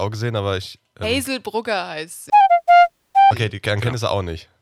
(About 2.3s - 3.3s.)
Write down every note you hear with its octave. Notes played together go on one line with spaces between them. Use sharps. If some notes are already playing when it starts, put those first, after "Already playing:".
G#5
G5
F5
F5
G5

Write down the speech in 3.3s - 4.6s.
Okay, die dann kenne ich sie auch nicht.